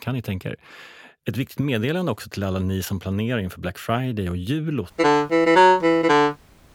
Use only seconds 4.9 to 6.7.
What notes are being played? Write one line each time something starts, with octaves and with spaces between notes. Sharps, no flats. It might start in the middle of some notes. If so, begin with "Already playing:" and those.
E3
D3
E3
E3
F#3
E3
E3
D3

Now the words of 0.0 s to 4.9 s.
Kan ni tänka er? Ett viktigt meddelande också till alla ni som planerar inför Black Friday och jul och